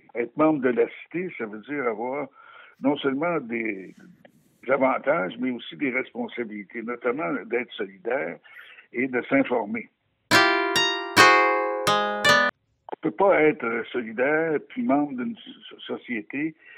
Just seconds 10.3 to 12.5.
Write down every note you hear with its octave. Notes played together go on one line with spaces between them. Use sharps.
E4 F4 G4
A#5
E4 F#4 G#4 C5
G#3
B3 D5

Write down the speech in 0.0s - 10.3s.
Être membre de la cité, ça veut dire avoir non seulement des avantages, mais aussi des responsabilités, notamment d'être solidaire et de s'informer.